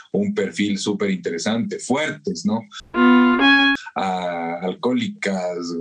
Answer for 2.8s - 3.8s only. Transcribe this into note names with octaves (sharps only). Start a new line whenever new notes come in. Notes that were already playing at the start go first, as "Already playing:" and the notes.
B3 F4
C#4 G#5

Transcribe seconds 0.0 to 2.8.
un perfil súper interesante, fuertes, ¿no?